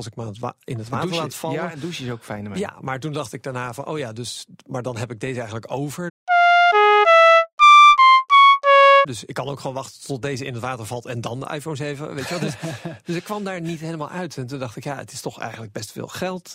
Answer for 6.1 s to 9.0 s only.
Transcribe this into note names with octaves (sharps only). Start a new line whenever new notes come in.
F5
G#4
E5
D6
C6
C#6
C#5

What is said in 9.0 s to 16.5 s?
Dus ik kan ook gewoon wachten tot deze in het water valt en dan de iPhone 7, weet je wel. Dus, dus ik kwam daar niet helemaal uit. En toen dacht ik, ja, het is toch eigenlijk best veel geld.